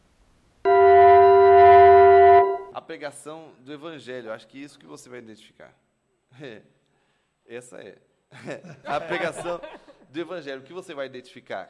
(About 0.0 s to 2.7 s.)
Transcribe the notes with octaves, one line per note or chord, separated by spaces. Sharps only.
G4 F5 B5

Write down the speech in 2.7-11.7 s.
a pregação do evangelho, eu acho que isso que você vai identificar. É. Essa é. A pregação do evangelho, o que você vai identificar?